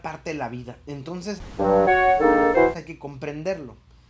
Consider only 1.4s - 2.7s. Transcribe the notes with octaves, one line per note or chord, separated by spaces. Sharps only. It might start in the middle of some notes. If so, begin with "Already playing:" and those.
G2 F#3
F#4 C#5
D#3 G#3 A#3 D4 D#4 A4
E3 F#4 C5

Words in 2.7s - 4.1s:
hay que comprenderlo.